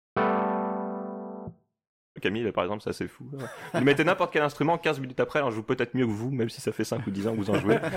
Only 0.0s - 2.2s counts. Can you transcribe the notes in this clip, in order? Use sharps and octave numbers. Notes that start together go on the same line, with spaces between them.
G3 A3 B3 A4 D5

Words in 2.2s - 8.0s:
Camille par exemple, ça c'est fou. Vous mettez n'importe quel instrument, 15 minutes après, on joue peut-être mieux que vous, même si ça fait 5 ou 10 ans que vous en jouez.